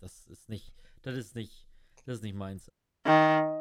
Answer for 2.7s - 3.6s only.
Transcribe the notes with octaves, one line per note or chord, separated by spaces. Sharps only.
D#3